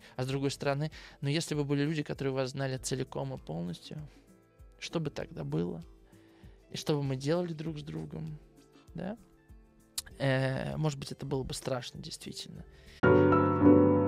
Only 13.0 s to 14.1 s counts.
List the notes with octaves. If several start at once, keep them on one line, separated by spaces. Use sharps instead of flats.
G2 D3 F#3 B3 F6
E6
G2 D3 F#3 B3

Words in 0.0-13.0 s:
А с другой стороны, ну, если бы были люди, которые вас знали целиком и полностью, что бы тогда было? И что бы мы делали друг с другом? Да? Э, может быть, это было бы страшно, действительно